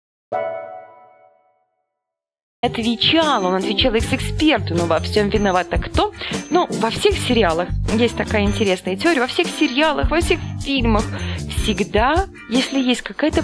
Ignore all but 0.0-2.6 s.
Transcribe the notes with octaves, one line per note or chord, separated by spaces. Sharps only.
D5 E5 F#5 B5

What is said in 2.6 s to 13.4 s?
отвечал, он отвечал экс-эксперту, но во всем виновата кто? Ну, во всех сериалах есть такая интересная теория, во всех сериалах, во всех фильмах всегда, если есть какая-то